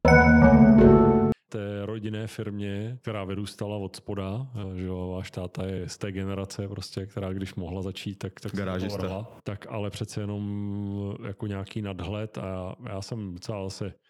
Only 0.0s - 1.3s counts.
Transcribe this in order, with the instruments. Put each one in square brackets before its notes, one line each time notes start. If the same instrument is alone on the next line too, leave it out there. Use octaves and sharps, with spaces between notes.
[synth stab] D#2 F#5 [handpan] B4
[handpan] A#3
[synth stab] C#2 [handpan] C#3 A3
[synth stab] G1 [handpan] F#4 A4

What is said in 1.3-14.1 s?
té rodinné firmě, která vyrůstala od spoda, že jo, váš táta je z té generace prostě, která když mohla začít, tak, tak Garážista. tak ale přece jenom jako nějaký nadhled a já jsem docela se